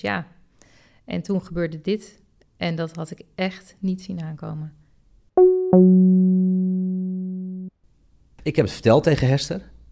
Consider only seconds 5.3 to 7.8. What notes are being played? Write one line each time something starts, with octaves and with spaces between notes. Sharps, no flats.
F#4
F#3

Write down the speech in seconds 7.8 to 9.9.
Ik heb het verteld tegen Hester.